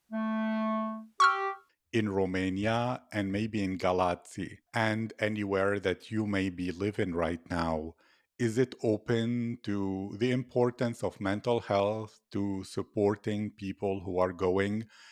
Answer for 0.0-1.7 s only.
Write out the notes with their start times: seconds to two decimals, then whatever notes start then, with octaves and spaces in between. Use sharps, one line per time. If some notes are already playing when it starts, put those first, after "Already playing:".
0.12 A3
1.20 G4 C#6 E6 F6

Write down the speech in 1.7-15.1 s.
in Romania and maybe in Galați and anywhere that you may be living right now? Is it open to the importance of mental health, to supporting people who are going